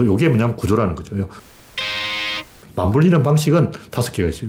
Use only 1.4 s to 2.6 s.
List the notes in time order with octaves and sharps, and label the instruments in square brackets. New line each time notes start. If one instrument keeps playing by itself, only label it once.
[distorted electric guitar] D#4 C5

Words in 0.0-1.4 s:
이게 뭐냐면 구조라는 거죠.